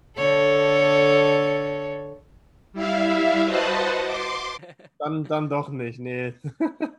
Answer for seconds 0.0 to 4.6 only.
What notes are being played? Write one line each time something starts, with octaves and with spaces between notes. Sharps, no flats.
D3 A4 C#5
G3 E4 E5 F5
F#4 B4 C5 D#5 F#5 A5
C6 D6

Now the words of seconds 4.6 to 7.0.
Dann, dann doch nicht, nee.